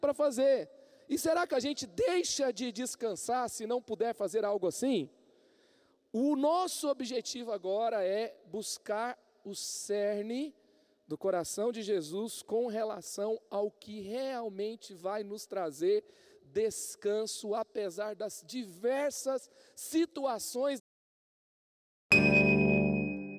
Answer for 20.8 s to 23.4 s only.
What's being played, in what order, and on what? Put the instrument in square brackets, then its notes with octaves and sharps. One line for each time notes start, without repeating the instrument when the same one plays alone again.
[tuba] D2 [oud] G3 [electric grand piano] D#7